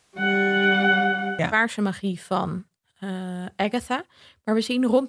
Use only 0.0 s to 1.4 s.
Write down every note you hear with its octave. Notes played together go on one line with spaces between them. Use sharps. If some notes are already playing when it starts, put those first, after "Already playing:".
G3 F#5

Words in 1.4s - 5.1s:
Ja. paarse magie van eh, Agatha. Maar we zien rond